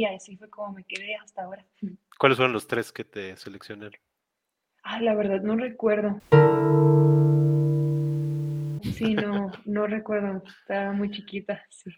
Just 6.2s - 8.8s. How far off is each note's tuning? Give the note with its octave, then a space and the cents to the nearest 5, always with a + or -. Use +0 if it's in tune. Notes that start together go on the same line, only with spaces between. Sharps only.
D3 +0 E4 +0 A#4 +0